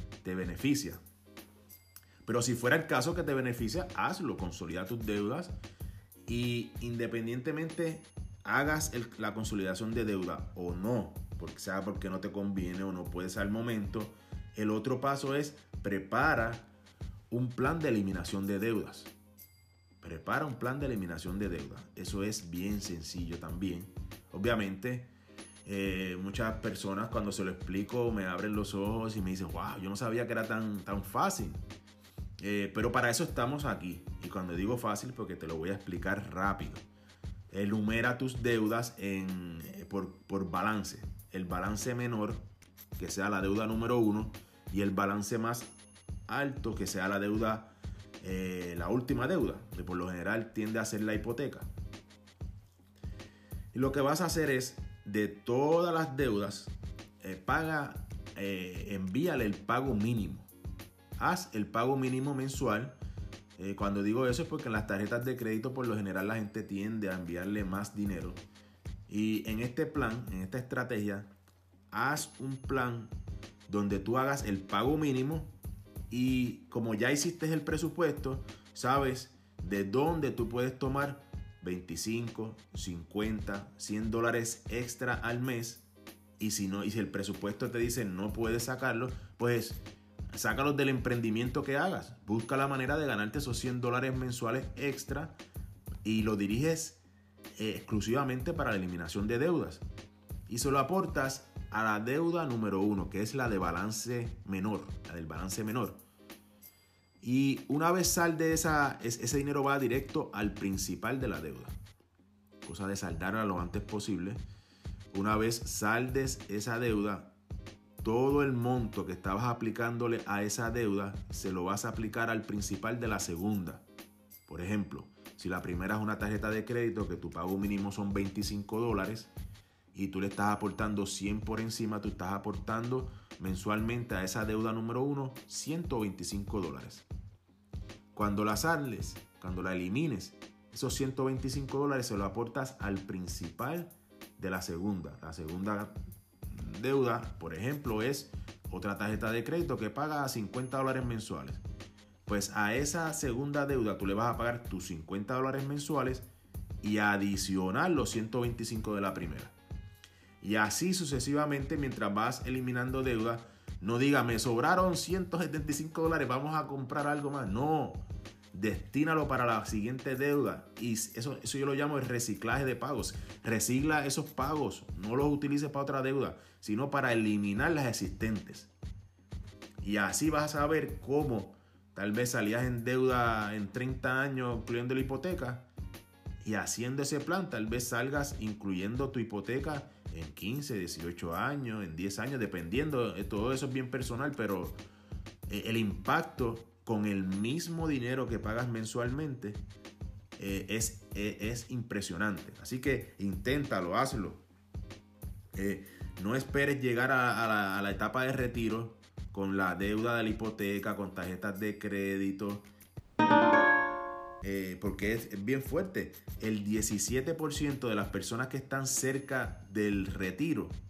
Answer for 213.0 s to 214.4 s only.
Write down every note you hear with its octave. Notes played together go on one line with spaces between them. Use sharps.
D#4
D4
F4
C#5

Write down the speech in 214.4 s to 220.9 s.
porque es, bien fuerte. El 17% de las personas que están cerca del retiro,